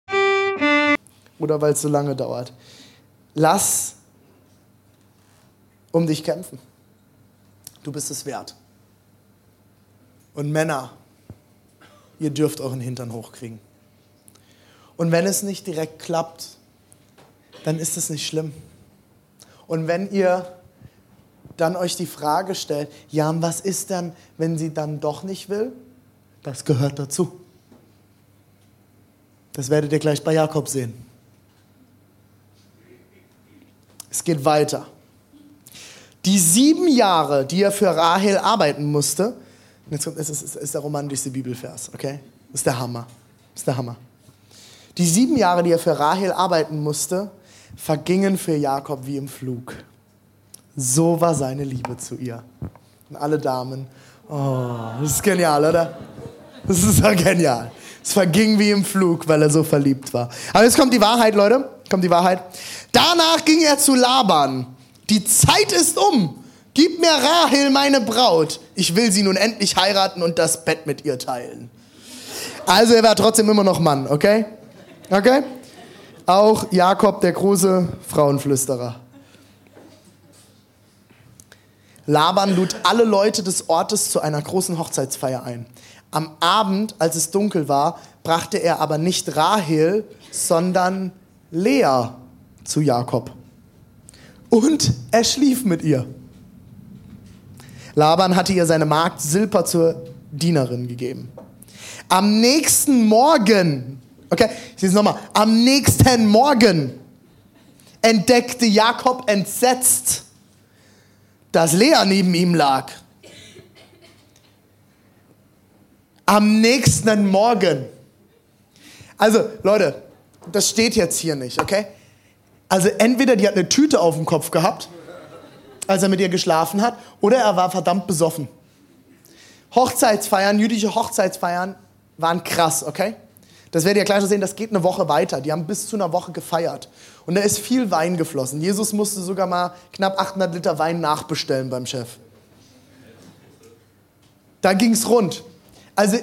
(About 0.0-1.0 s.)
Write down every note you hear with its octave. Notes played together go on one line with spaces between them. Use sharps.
G4
D4